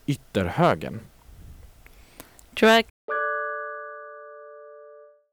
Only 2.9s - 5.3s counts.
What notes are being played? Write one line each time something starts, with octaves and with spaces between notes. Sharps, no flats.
A4 D5 D6 F#6 G#6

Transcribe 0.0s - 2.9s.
ytterhögen. Drag